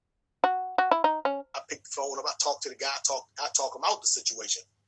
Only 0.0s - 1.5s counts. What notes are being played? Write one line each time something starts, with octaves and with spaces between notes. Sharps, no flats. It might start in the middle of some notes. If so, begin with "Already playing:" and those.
F#4
F#4
E4
D#4
C#4